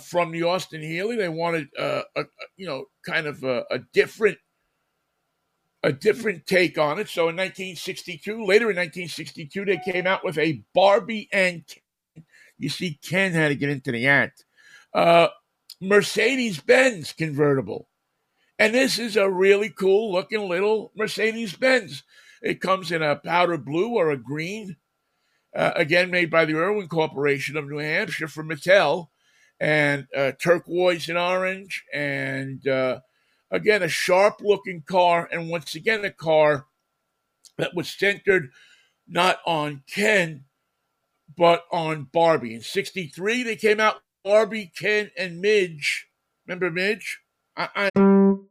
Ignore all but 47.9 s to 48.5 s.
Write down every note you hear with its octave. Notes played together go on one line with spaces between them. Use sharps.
G3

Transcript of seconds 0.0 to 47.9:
from the Austin Healey. They wanted, uh, a, you know, kind of a, a different a different take on it. So in 1962, later in 1962, they came out with a Barbie and Ken. You see, Ken had to get into the act. Uh, Mercedes Benz convertible. And this is a really cool looking little Mercedes Benz. It comes in a powder blue or a green, uh, again made by the Irwin Corporation of New Hampshire for Mattel, and uh, turquoise and orange, and uh, again a sharp looking car, and once again a car that was centered not on Ken but on Barbie. In '63, they came out Barbie, Ken, and Midge. Remember Midge? I, I,